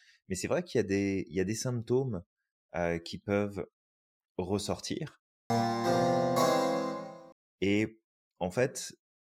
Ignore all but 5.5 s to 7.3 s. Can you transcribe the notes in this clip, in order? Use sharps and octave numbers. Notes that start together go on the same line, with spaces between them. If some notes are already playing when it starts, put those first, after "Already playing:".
Already playing: A#2 G3 A#3 F4
E2 C3 F3
E3 G#3 C4 C#5 F5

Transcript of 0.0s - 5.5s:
Mais c'est vrai qu'il y a des, il y a des symptômes euh, qui peuvent ressortir.